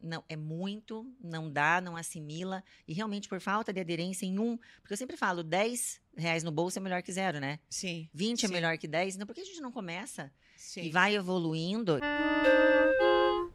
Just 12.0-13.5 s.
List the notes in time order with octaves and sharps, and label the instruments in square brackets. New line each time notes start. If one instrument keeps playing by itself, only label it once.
[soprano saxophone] D4
[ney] D#4
[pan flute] C5
[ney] F4 [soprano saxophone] G#4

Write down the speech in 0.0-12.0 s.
Não, é muito, não dá, não assimila. E realmente, por falta de aderência em um... Porque eu sempre falo, 10 reais no bolso é melhor que zero, né? Sim. 20 é Sim. é melhor que 10. Então, por que a gente não começa Sim. e vai evoluindo?